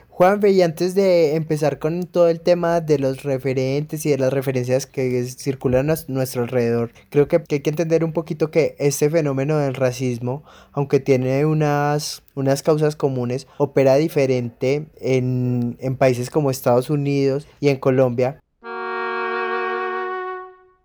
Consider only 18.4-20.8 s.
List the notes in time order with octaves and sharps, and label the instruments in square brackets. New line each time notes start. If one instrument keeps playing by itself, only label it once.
[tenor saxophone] A#3 [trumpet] F#4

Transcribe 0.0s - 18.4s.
Juan, y antes de empezar con todo el tema de los referentes y de las referencias que circulan a nuestro alrededor, creo que, que hay que entender un poquito que este fenómeno del racismo, aunque tiene unas, unas causas comunes, opera diferente en, en países como Estados Unidos y en Colombia.